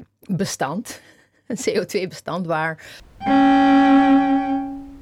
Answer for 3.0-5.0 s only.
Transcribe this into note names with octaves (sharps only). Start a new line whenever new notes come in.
C#4 G5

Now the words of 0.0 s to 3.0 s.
bestand. Een CO2-bestand waar